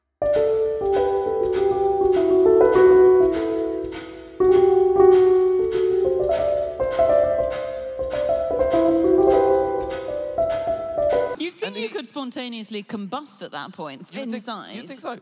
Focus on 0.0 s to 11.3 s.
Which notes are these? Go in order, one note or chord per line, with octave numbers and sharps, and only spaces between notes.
D5
A4
G4
B4
A4
F#4
G4
G4
F#4
E4
F#4
A4
B4
F#4
F#4
E4
A4
F#4
G4
F#4
G4
F#4
A4
F#4
G4
C5
D5
E5
D5
C5
E5
D5
D5
C5
C5
D5
E5
B4
C5
E4
E4
F#4
G4
C5
B4
C5
C5
C5
D5
E5
E5
D5
B4